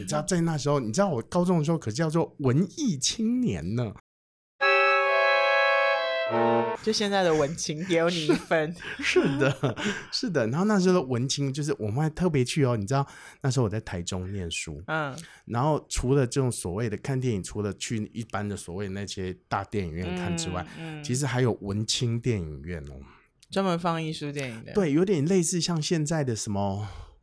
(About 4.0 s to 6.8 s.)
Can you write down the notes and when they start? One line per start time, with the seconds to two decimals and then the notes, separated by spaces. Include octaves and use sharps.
4.61 G4 C#5 G#5 E6
5.05 C5 E5
6.30 A#2 A3 A#4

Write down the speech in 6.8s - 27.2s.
就现在的文青也有你一份。是的，是的。然后那时候的文青就是我们还特别去哦。你知道那时候我在台中念书，嗯，然后除了这种所谓的看电影，除了去一般的所谓那些大电影院看之外，嗯，嗯其实还有文青电影院哦，专门放艺术电影的。对，有点类似像现在的什么。